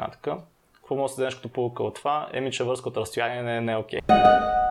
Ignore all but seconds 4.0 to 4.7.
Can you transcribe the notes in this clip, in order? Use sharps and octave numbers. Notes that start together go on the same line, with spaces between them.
D#5 F#5
D#5 F#5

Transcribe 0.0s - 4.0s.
нататък какво може да се вземеш като полука от това? Еми, че връзка от разстояние не, не е окей.